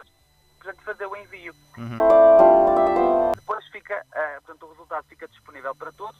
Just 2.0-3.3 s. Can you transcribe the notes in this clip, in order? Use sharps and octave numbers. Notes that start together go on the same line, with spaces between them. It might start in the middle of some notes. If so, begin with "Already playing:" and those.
Already playing: A3 C4 E4 C5
D5
G3 D4 F4
D5
E5
E5
B3 F4 C5